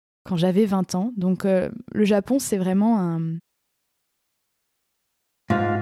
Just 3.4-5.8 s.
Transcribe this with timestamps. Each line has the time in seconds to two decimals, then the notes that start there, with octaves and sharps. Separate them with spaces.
5.50 G#2 F4